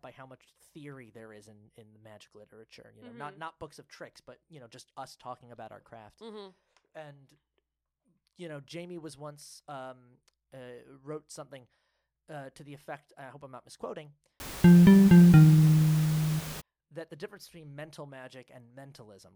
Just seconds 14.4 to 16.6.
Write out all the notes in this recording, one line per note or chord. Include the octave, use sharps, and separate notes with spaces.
F3
G3
F3
D#3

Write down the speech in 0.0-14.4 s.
by how much theory there is in in the magic literature. You know, not not books of tricks, but you know, just us talking about our craft. Mm-hmm. and you know jamie was once um, uh, wrote something uh, to the effect i hope i'm not misquoting